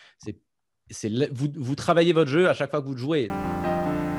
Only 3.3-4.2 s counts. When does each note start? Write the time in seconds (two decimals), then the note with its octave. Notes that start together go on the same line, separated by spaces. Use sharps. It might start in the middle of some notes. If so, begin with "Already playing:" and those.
Already playing: F2 D3 G3
3.43 F2
3.63 F2 D#5 G5
3.86 D3